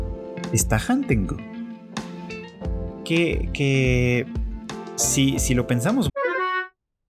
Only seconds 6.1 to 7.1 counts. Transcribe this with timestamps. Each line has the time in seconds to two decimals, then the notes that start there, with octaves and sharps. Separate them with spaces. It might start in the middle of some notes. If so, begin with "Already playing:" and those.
6.16 C#5
6.22 B4
6.27 F4
6.32 C5
6.37 F#4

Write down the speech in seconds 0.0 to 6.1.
está Hantengu que, si, lo pensamos